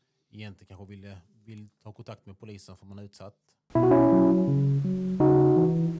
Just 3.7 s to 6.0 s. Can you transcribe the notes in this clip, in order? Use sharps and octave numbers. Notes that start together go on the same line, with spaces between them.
B2 E4
F#4
C#4 E4
F#3
C#3
F#3
C#3 D#4 F#4
E3